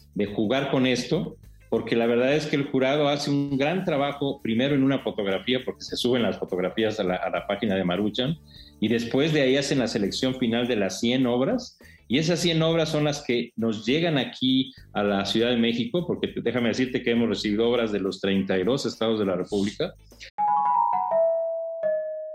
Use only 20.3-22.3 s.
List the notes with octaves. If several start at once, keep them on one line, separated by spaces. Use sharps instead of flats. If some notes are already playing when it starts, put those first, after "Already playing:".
G#5
B5
C#6
B5
A#5
F#5
E5
D#5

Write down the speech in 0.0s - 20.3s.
de jugar con esto porque la verdad es que el jurado hace un gran trabajo, primero en una fotografía, porque se suben las fotografías a la, página de Maruchan, y después de ahí hacen la selección final de las 100 obras, y esas 100 obras son las que nos llegan aquí a la Ciudad de México, porque déjame decirte que hemos recibido obras de los 32 estados de la República,